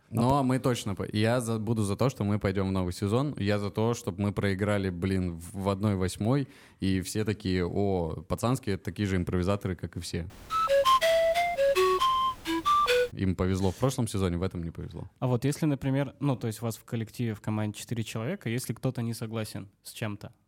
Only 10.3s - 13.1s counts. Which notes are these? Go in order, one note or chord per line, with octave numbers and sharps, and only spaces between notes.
E6
C#5
C6
E5
F5
C#5
F#4
C6
E4
D6
B4